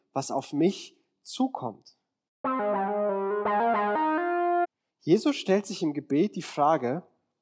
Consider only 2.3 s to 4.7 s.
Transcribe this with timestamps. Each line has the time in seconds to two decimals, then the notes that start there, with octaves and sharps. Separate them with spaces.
2.44 C4
2.59 G#3
2.73 G3
2.88 G#3
3.09 G3
3.31 G#3
3.45 G#3
3.60 A#3
3.74 G#3
3.95 D#4
4.18 F4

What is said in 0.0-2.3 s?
was auf mich zukommt.